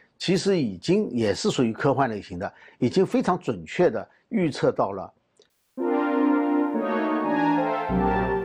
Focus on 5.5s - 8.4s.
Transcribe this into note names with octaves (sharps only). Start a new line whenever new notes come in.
C4 D4 F4 A#4
A3 A#3 D#4 F#4 C#5
E3 D4 G#5 A#5
A4 C5 E5 F5 G5
A#1 C3 F#3 G4 A#4 A5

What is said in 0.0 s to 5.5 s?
其实已经也是属于科幻类型的，已经非常准确的预测到了